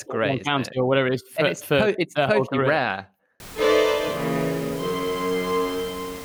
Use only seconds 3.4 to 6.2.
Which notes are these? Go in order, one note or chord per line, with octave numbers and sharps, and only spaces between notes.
D#4 A4 B4 C5 D5 E5
A#2 C#3 E3
F#2 C6